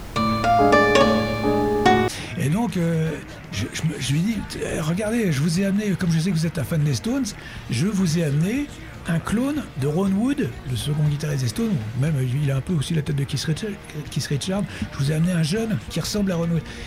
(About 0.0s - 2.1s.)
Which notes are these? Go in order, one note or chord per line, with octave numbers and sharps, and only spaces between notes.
A2 D5
F5
G#3 D4 G#4
D5
C#5
A2 D5
G#3 D4 G#4
A2 F#4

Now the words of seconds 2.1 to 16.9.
Et donc, euh, je, je je lui dis, Eh, regardez, je vous ai amené, comme je sais que vous êtes un fan des Stones, je vous ai amené un clone de Ron Wood, le second guitariste des Stones, même il a un peu aussi la tête de Keith Richard, Keith Richard. je vous ai amené un jeune qui ressemble à Ron Wood.